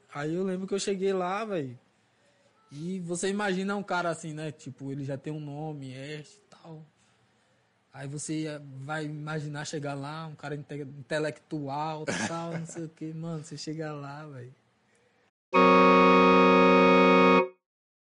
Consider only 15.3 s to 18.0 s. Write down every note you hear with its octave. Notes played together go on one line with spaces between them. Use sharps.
F#3 C4 A#4 C#5 C#6 D#6